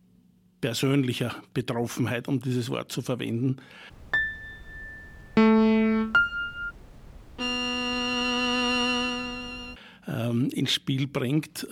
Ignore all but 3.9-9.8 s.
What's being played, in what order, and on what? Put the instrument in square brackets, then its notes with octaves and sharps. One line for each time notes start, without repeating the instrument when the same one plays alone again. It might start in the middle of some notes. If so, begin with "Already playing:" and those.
[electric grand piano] A6
A3
F6
[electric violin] B3 F6